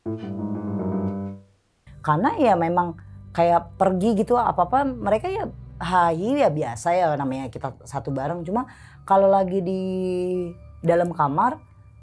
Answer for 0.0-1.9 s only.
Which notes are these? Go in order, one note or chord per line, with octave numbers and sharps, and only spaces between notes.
A2
G2
G#2
G#2
G2
F#2
G2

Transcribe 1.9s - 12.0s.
Karena ya memang kayak pergi gitu apa apa mereka ya hai ya biasa ya namanya kita satu bareng. Cuma kalau lagi di dalam kamar